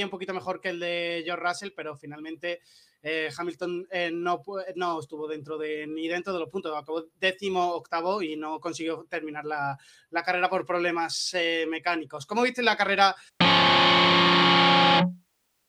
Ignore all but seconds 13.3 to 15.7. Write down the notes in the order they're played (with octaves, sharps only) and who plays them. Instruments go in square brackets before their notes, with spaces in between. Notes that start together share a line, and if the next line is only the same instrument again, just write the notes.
[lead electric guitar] F3 C#4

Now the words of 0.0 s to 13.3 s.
un poquito mejor que el de George Russell, pero finalmente eh, Hamilton eh, no, no estuvo dentro de, ni dentro de los puntos, acabó décimo octavo y no consiguió terminar la, carrera por problemas eh, mecánicos. ¿Cómo viste la carrera,